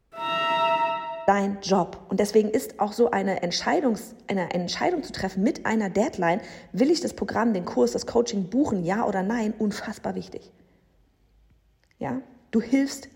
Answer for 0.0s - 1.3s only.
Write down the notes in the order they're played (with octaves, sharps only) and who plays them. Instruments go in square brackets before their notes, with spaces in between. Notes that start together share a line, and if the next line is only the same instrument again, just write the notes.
[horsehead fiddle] E5 A#5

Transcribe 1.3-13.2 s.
dein Job. Und deswegen ist auch so eine, Entscheidungs, eine Entscheidung zu treffen mit einer Deadline, will ich das Programm, den Kurs, das Coaching buchen, ja oder nein, unfassbar wichtig. Ja? Du hilfst